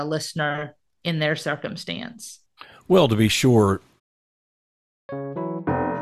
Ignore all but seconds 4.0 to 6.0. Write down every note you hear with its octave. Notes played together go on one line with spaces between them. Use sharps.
C#3 C#5
E3 F#3 E4
F1 B3 C4